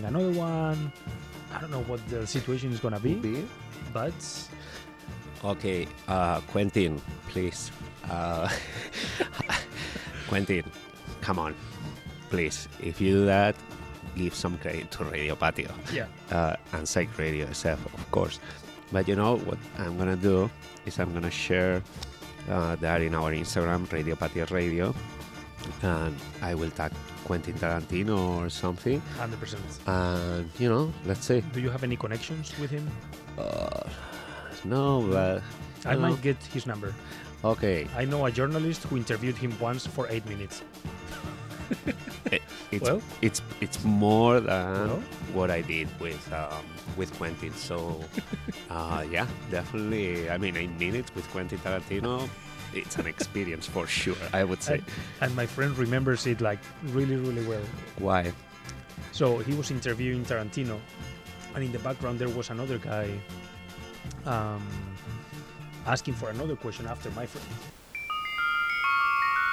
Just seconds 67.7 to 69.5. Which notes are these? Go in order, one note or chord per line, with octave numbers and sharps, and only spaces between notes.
D7
D#6
C7
F6
F6
C#7
C#6
D6
A#6
F#6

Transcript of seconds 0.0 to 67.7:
another one. I don't know what the situation is gonna be, but Okay, uh, Quentin, please. Uh, Quentin, come on, please. If you do that, give some credit to Radio Patio yeah, uh, and Psych Radio itself, of course. But you know what I'm gonna do is I'm gonna share uh, that in our Instagram, Radio Patio Radio, and I will tag Quentin Tarantino or something. hundred percent. And you know, let's say Do you have any connections with him? uh, no, but I might know, get his number. okay. I know a journalist who interviewed him once for eight minutes. It's Well? it's it's more than Well? what I did with um, with Quentin. So uh, yeah, definitely. I mean, I mean it with Quentin Tarantino. It's an experience for sure. I would say. And, and my friend remembers it like really, really well. Why? So he was interviewing Tarantino, and in the background there was another guy um, asking for another question after my friend.